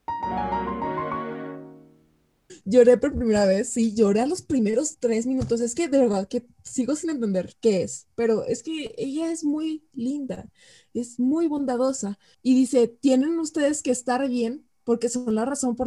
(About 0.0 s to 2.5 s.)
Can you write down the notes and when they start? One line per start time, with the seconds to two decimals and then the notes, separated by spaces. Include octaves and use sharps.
0.08 A#5
0.23 C2 A#2 F#3 A#3 A#5
0.32 F#5
0.37 G#5
0.52 A#5
0.67 C6
0.82 D#3 A#3 C#4 F#4 A#5
0.97 C6
1.12 C#6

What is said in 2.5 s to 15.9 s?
lloré por primera vez, sí, lloré a los primeros tres minutos. Es que de verdad que sigo sin entender qué es, pero es que ella es muy linda, es muy bondadosa y dice, tienen ustedes que estar bien porque son la razón por